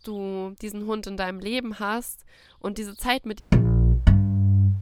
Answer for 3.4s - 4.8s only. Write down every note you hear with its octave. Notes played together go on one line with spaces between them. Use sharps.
A#1
G2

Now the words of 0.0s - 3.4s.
du diesen Hund in deinem Leben hast und diese Zeit mit